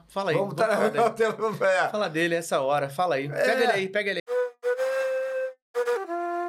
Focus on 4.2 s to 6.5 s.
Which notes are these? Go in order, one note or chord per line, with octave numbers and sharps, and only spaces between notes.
B4
B4
C5
B4
B4
G4
F4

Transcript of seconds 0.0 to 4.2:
fala aí. Vamos vamos falar dele. tá... é. Fala dele essa hora, fala aí. Pega ele aí, pega ele